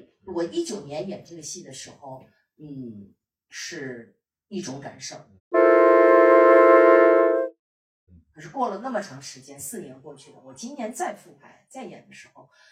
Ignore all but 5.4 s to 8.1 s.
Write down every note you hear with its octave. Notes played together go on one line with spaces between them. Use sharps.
E4 F4 A4 A#4 C5